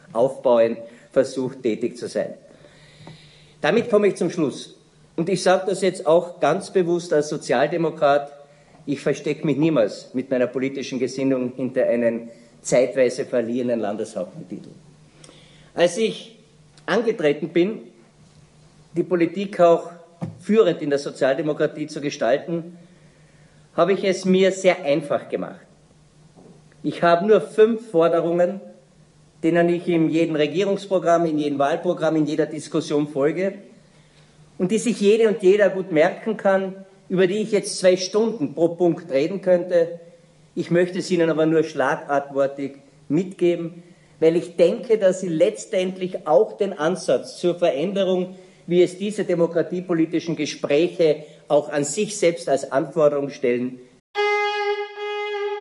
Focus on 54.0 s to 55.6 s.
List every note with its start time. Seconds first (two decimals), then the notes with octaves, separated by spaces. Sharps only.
54.15 G#4
54.97 G#4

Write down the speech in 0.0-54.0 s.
aufbauend versucht, tätig zu sein. Damit komme ich zum Schluss. Und ich sage das jetzt auch ganz bewusst als Sozialdemokrat. Ich verstecke mich niemals mit meiner politischen Gesinnung hinter einen zeitweise verliehenen Landeshauptentitel. Als ich angetreten bin, die Politik auch führend in der Sozialdemokratie zu gestalten, habe ich es mir sehr einfach gemacht. Ich habe nur fünf Forderungen, denen ich in jedem Regierungsprogramm, in jedem Wahlprogramm, in jeder Diskussion folge und die sich jede und jeder gut merken kann, über die ich jetzt zwei Stunden pro Punkt reden könnte. Ich möchte es Ihnen aber nur schlagartwortig mitgeben, weil ich denke, dass Sie letztendlich auch den Ansatz zur Veränderung wie es diese demokratiepolitischen Gespräche auch an sich selbst als Anforderung stellen,